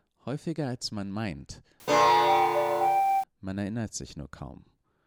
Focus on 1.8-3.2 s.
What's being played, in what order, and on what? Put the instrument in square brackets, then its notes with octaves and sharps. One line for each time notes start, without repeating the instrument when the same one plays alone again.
[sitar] A#2 D3 B3
[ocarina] G5
D5
G5